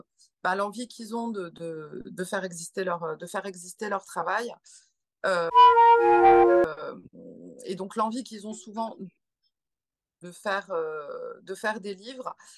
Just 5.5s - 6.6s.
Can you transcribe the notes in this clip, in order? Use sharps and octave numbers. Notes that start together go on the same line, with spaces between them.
A#4 B5
A#5
F4 G#5
G5
C#5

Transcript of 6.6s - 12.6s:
Et donc, l'envie qu'ils ont souvent de faire des livres.